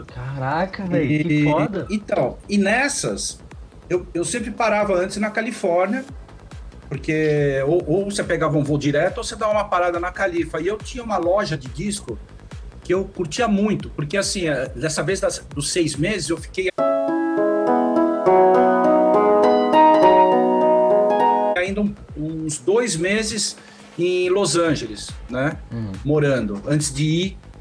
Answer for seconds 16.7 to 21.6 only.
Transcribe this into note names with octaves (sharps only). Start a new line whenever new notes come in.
C#4 E5
E4
G#3
B3
E4
F#3
B3
D#4
G#3
B3 B5
D#4 A#5
B5
F#3 A#5
B3
D#4
G#3
G#5
B3 A#5